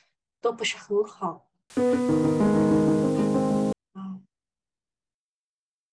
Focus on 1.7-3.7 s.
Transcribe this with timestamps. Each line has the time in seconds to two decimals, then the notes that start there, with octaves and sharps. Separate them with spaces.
1.77 B3
1.93 B3
2.09 D#3
2.24 D#3
2.40 G#3
2.55 D#3
2.71 D#3
2.87 D#3
3.03 C4
3.18 G#3
3.34 C4
3.50 G#3